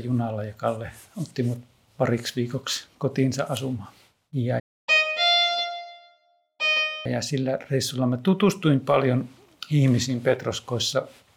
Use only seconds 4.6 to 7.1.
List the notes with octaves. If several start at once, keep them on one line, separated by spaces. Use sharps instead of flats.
D#5
F5
D#5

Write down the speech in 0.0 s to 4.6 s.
junalla ja Kalle otti mut pariksi viikoksi kotiinsa asumaan. Ja,